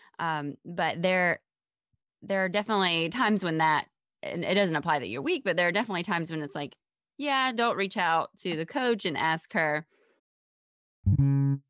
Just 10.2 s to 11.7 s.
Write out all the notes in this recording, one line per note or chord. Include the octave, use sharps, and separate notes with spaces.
G2
D3
C#3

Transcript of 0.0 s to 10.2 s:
um, but there there are definitely times when that and it doesn't apply that you're weak but there are definitely times when it's like yeah, don't reach out to the coach and ask her,